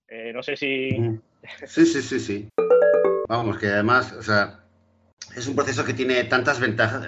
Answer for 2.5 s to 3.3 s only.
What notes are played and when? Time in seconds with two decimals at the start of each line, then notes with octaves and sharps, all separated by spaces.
2.58 A4
2.70 B4
2.82 D5
2.94 A4
3.05 G4